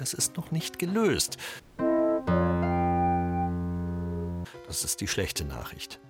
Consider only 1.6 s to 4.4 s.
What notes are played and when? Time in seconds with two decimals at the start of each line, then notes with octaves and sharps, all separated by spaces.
1.79 C4 E4 A4 D#5
2.27 F2 F4 C#5 D5
2.62 F5 G5
3.78 G#4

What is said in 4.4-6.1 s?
Das ist die schlechte Nachricht.